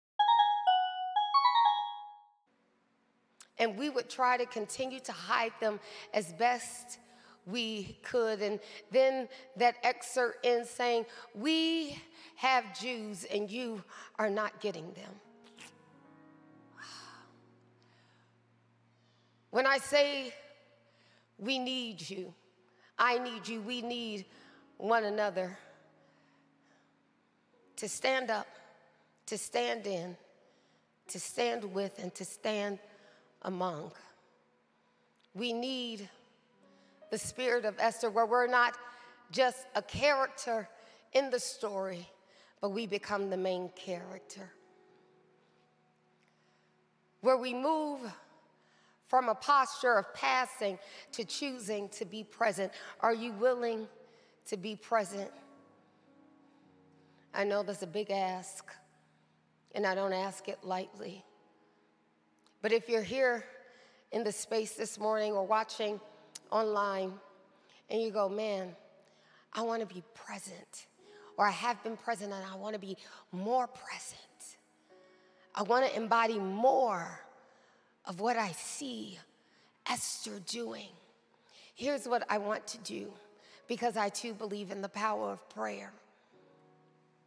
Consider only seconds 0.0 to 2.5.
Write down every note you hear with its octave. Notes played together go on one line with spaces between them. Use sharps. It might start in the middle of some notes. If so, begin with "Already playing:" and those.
G#5
A#5
G#5
F#5
G#5
C#6
B5
A#5
G#5